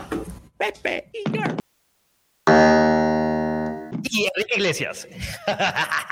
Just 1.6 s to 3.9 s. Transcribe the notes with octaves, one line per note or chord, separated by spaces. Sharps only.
D#2